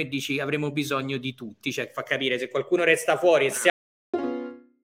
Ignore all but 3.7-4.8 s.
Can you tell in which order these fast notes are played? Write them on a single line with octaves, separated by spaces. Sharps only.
F4 C#4 B3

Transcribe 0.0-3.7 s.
e dici avremo bisogno di tutti, cioè fa capire se qualcuno resta fuori e si